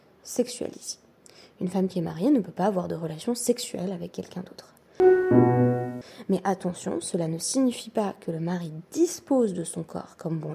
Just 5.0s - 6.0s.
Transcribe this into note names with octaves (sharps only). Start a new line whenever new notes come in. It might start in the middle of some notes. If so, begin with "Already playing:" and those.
Already playing: F#4
B2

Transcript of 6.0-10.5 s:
Mais attention, cela ne signifie pas que le mari dispose de son corps comme bon